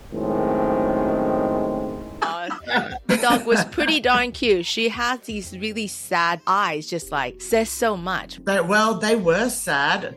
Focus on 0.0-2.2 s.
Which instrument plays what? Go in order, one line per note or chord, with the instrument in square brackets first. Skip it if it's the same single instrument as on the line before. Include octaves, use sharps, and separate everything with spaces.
[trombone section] F#2 A2 D#3 G#3 C4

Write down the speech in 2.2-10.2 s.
the dog was pretty darn cute. She had these really sad eyes, just like says so much. They, well, they were sad.